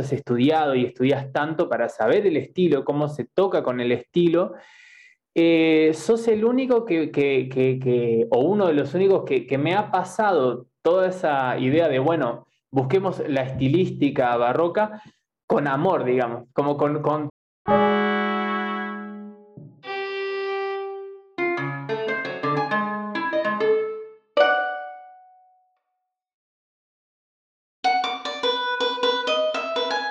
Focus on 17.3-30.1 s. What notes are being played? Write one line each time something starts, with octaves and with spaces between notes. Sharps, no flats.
G#3 E4 F#4 G#4 D5
G4
F4
C#3
A3
C5
F#3
D3
G#5
G#3
E4
D#5
G#3
A4
D5 F#5
F#5
D6
D5
B4
B4
B4
D#5
E5
B4
G#5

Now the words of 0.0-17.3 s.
has estudiado y estudias tanto para saber el estilo, cómo se toca con el estilo, eh, sos el único que, o uno de los únicos que, me ha pasado toda esa idea de, bueno, busquemos la estilística barroca con amor, digamos, como con,